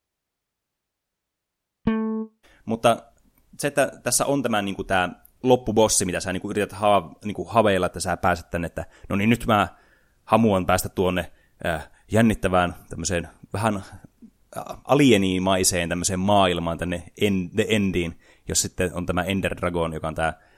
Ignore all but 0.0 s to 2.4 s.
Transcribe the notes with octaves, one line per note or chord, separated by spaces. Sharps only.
A3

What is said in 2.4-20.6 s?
Mutta se, että tässä on tämä, niin kuin, tämä loppubossi, mitä sä niin kuin, yrität ha- niin kuin, haveilla, että sä pääset tänne, että no niin nyt mä hamuan päästä tuonne äh, jännittävään tämmöiseen vähän äh, alienimaiseen tämmöiseen maailmaan tänne en, The Endiin, jos sitten on tämä Ender Dragon, joka on tämä